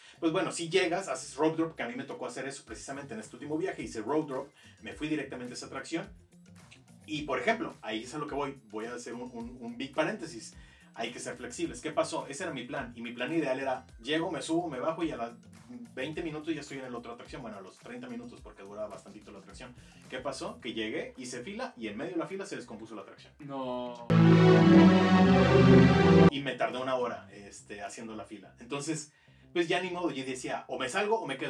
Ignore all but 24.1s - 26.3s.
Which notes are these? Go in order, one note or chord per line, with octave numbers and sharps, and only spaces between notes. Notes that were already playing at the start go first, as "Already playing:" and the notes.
Already playing: A2 E3
F#4
G2 F#3 E4
F#4
E2 C3 F#3 G4
F#2 E3